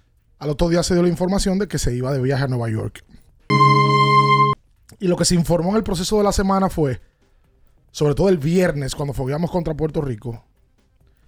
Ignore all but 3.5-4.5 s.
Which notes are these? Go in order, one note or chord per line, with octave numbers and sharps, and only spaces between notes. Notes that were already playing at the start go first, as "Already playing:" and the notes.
Already playing: C#3 G#3 D#4 G#4 C6
C6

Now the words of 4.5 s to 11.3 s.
Y lo que se informó en el proceso de la semana fue, sobre todo el viernes, cuando fogueamos contra Puerto Rico,